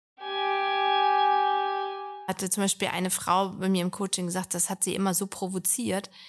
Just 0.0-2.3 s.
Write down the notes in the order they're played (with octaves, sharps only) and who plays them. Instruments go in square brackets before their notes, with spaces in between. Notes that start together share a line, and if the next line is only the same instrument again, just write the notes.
[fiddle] G4 G#5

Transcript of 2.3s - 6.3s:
hatte zum Beispiel eine Frau bei mir im Coaching gesagt, das hat sie immer so provoziert,